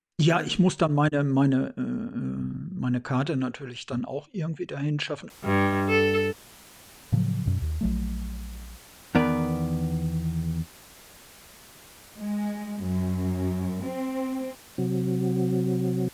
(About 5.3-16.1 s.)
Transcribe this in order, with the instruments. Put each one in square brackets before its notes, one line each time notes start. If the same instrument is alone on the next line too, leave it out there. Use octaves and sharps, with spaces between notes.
[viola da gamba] G2
A4
[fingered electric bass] A2 C#3 F3 F#3
F#2 B2
D#2
A#1 F#3 A3
[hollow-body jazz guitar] E2 D#3 B3 A#4 B4 D5
[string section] G#3
F#2
C4
[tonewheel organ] C3 F#3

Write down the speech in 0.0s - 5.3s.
Ja, ich muss dann meine, meine, äh, meine Karte natürlich dann auch irgendwie dahin schaffen,